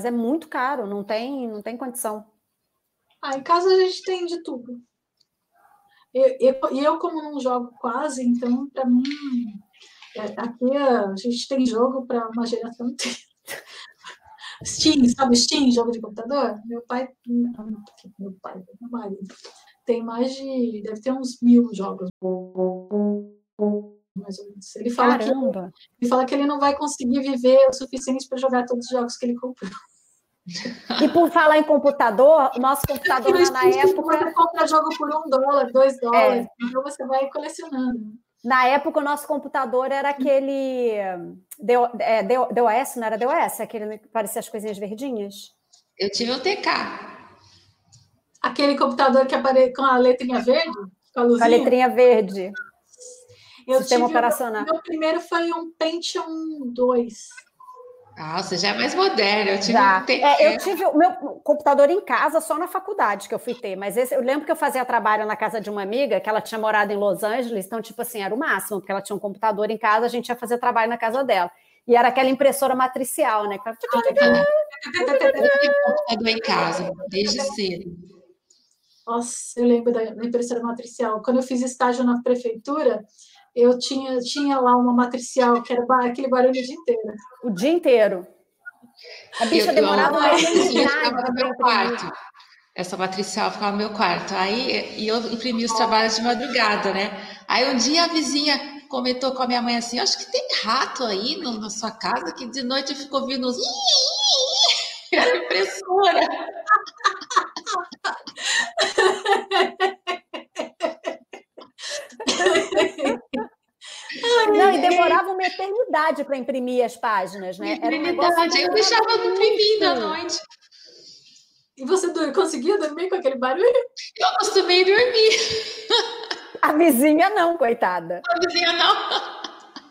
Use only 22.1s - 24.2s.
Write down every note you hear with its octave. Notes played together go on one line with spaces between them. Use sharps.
F#3
F#3
G#3
G#3